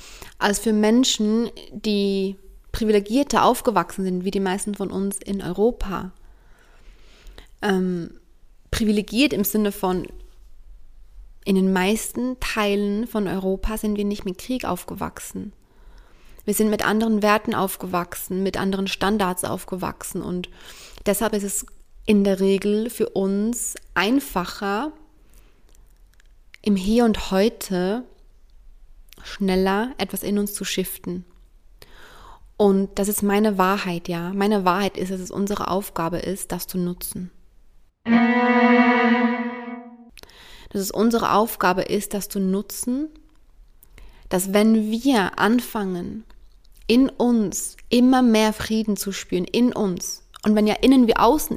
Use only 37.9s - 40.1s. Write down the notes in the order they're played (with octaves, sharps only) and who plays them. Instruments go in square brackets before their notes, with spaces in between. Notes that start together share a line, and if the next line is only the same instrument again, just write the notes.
[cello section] A#3 B3